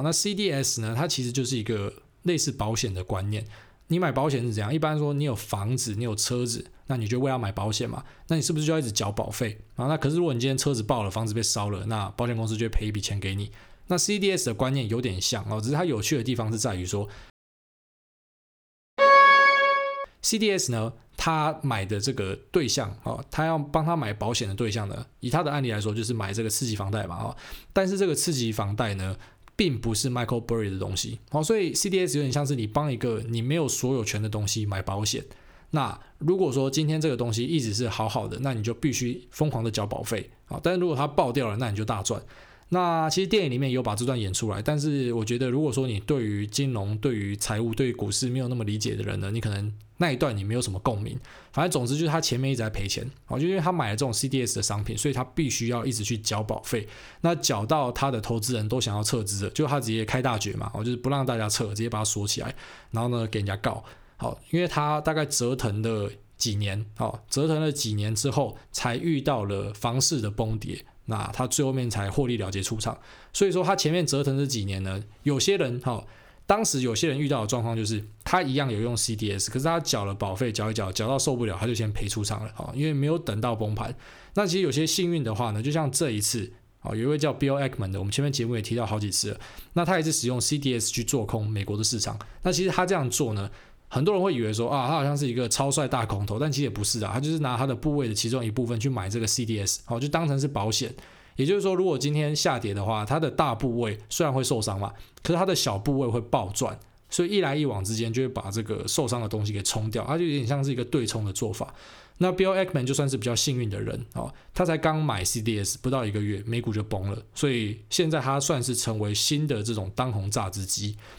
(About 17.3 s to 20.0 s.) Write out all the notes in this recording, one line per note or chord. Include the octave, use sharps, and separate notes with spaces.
C#5